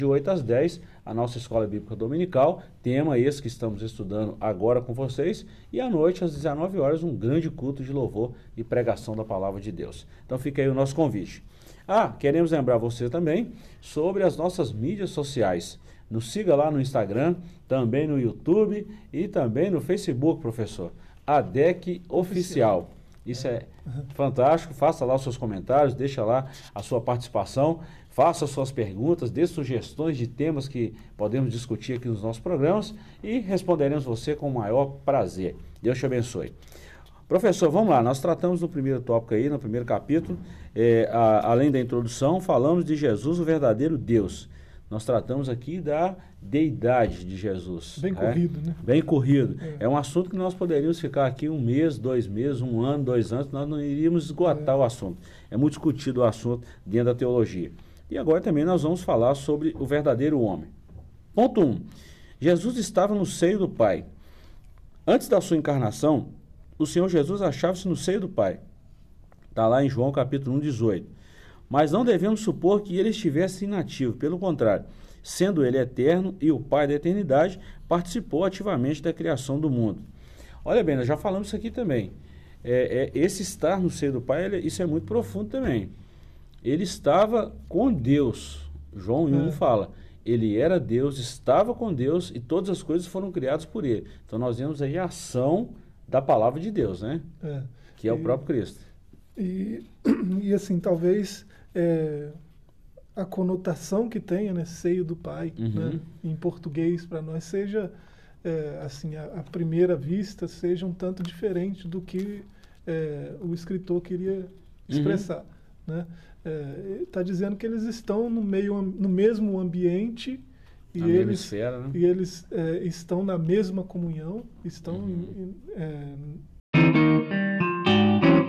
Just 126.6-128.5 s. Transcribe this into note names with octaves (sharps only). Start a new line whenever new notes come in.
D3 E3 C4 D#4
D#3 A#3 D#4
G3
F3
G#2 D4 F#4 G4
E3 F#3 C4 C#4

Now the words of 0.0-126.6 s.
8 às 10, a nossa escola bíblica dominical, tema esse que estamos estudando agora com vocês, e à noite, às 19 horas, um grande culto de louvor e pregação da palavra de Deus. Então fica aí o nosso convite. Ah, queremos lembrar você também sobre as nossas mídias sociais. Nos siga lá no Instagram, também no YouTube e também no Facebook, professor. ADEC Oficial. Isso é fantástico. Faça lá os seus comentários, deixa lá a sua participação, faça suas perguntas, dê sugestões de temas que podemos discutir aqui nos nossos programas e responderemos você com o maior prazer. Deus te abençoe. Professor, vamos lá. Nós tratamos no primeiro tópico aí, no primeiro capítulo, é, a, além da introdução, falamos de Jesus, o verdadeiro Deus. Nós tratamos aqui da deidade de Jesus. Bem é? corrido, né? Bem corrido. É. é. um assunto que nós poderíamos ficar aqui um mês, dois meses, um ano, dois anos, nós não iríamos esgotar é. o assunto. É muito discutido o assunto dentro da teologia. E agora também nós vamos falar sobre o verdadeiro homem. Ponto 1. Um, Jesus estava no seio do Pai. Antes da sua encarnação, o Senhor Jesus achava-se no seio do Pai. Está lá em João capítulo 1, 18. Mas não devemos supor que ele estivesse inativo, pelo contrário, sendo ele eterno e o Pai da eternidade, participou ativamente da criação do mundo. Olha bem, nós já falamos isso aqui também. É, é, esse estar no seio do Pai, ele, isso é muito profundo também. Ele estava com Deus. João 1 é. fala. Ele era Deus, estava com Deus e todas as coisas foram criadas por ele. Então nós vemos aí a ação da palavra de Deus, né? É. Que é e, o próprio Cristo. E, e assim, talvez é, a conotação que tenha, né, seio do Pai, uhum. né, em português para nós seja é, assim a, a, primeira vista seja um tanto diferente do que é, o escritor queria expressar. Uhum. Né? Está é, dizendo que eles estão no meio no mesmo ambiente e eles, né? e eles é, estão na mesma comunhão, estão uhum. em, é,